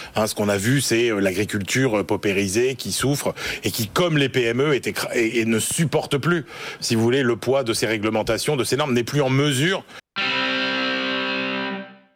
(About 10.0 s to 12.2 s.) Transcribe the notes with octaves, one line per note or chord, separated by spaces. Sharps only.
G3 C4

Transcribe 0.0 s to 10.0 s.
Hein, ce qu'on a vu, c'est l'agriculture paupérisée qui souffre et qui comme les PME, est et, ne supporte plus, si vous voulez, le poids de ces réglementations, de ces normes, n'est plus en mesure,